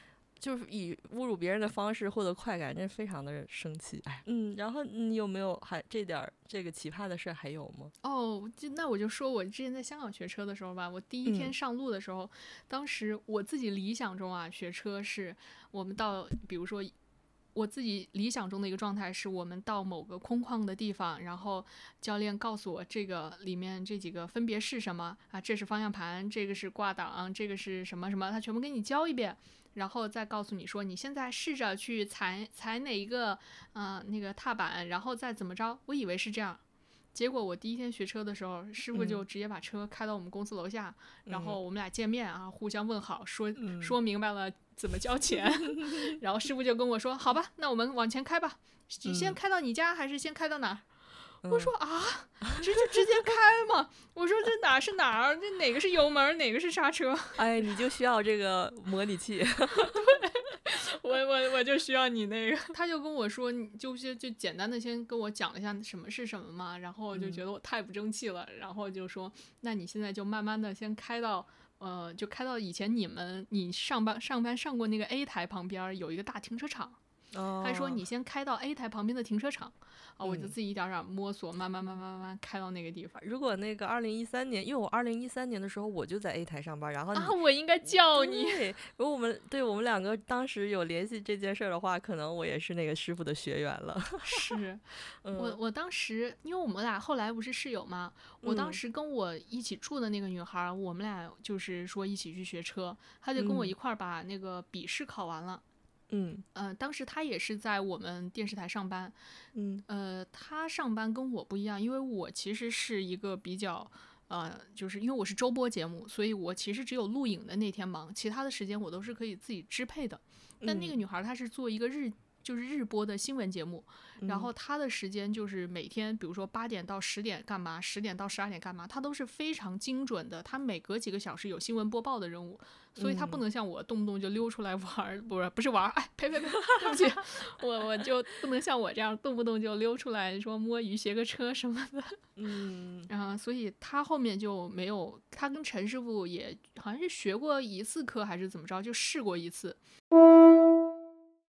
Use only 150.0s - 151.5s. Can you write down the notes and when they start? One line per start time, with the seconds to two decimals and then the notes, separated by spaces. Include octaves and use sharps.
150.13 E4